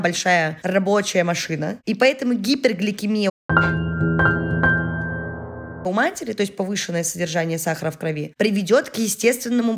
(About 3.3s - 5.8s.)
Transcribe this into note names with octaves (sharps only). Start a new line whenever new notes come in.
E2 G6
F6
G6
E2
E2
G6
E2 F6
E2
G6